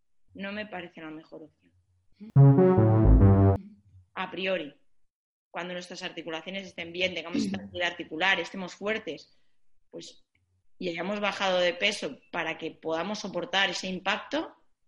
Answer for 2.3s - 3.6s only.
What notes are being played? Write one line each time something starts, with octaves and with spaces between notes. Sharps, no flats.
C#3
F#3
A2
G#1
G2